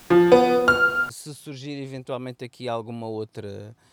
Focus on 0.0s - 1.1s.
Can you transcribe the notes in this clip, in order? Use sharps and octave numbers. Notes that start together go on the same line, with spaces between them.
F3
B3
F6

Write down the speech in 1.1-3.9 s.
se surgir eventualmente aqui alguma outra,